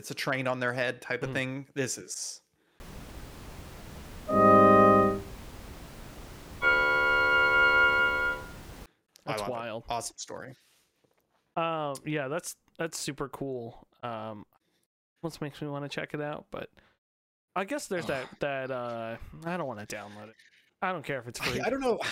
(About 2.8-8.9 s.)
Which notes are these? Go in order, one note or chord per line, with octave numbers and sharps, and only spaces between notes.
G#2 G3 C4 D#5
D2 B5 C#6 F6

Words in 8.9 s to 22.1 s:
That's love it. wild. Awesome story. Um, yeah, that's that's super cool. Um, almost makes me want to check it out, but I guess there's that that uh, I don't want to download it. I don't care if it's free. I don't know.